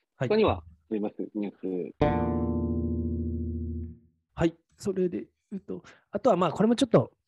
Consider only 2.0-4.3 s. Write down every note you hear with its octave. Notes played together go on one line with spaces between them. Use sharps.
E2 A#2 D3